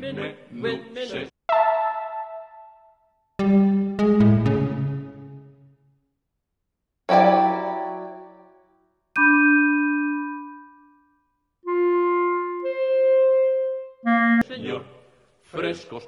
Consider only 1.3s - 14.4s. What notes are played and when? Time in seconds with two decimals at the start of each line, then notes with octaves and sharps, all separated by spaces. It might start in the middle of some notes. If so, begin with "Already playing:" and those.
1.49 E5 A5
3.39 G3
3.99 G#3
4.20 A2
4.46 C#3
7.09 F#3 E4 G4 D5 G5
9.16 D4 B5 D6 G6 D#7
11.66 F4
12.64 C5
14.05 A#3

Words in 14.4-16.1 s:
señor. Frescos